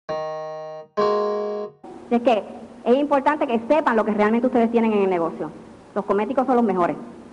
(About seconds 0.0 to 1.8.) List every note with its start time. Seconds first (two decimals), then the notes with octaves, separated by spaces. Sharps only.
0.09 D#3
0.97 G#3 A#3 F#4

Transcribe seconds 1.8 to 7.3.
Es que es importante que sepan lo que realmente ustedes tienen en el negocio. Los cosméticos son los mejores.